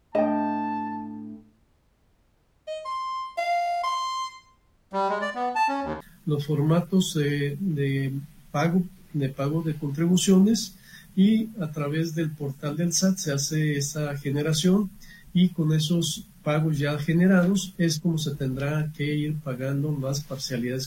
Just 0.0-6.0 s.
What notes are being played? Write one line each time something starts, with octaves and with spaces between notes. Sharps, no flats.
A2 D4 D#5 G5 A5
D#5
C6
F5
C6
G3
G#3
D5
B3
A5
C#4
D#2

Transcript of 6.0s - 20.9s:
los formatos de pago de pago de contribuciones y a través del portal del SAT se hace esa generación y con esos pagos ya generados es como se tendrá que ir pagando las parcialidades